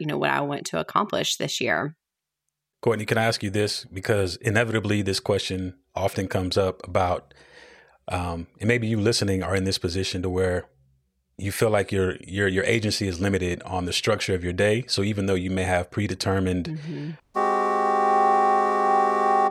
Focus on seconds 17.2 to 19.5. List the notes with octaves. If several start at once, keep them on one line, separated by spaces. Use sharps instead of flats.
G#3 C4 F#4 G4